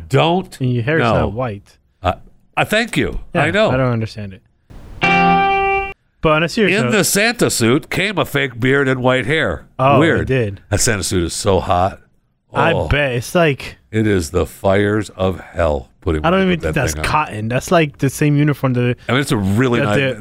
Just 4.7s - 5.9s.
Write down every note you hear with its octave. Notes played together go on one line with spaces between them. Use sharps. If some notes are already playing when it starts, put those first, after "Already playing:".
F3 C4 G4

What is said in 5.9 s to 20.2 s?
But on a serious In note, the Santa suit came a fake beard and white hair. Oh, Weird. it did. That Santa suit is so hot. I Oh, bet it's like It is the fires of hell. Putting I don't even that think that's thing on. cotton. That's like the same uniform that I mean, it's a really nice.